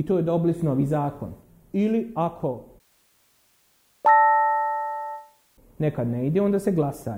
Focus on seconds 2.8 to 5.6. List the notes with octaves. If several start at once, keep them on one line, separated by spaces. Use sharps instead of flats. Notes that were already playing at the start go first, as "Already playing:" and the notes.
D5 A5 E6 A#6